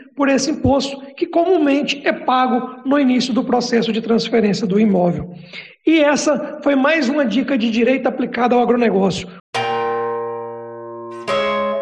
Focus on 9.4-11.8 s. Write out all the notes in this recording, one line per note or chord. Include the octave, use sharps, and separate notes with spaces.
A#2 A#4 G5
G#3 C#5 E5